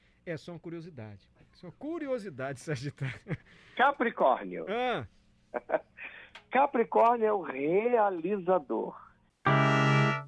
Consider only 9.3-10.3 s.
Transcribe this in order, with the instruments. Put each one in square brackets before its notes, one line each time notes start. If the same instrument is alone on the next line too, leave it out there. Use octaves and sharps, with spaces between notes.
[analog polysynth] C#3 [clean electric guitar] G#3 E4 G4 [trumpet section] D4 A#4 E5